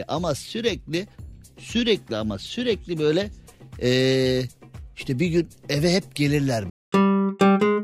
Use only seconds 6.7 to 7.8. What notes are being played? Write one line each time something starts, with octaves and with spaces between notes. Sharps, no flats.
G3
G3
G#3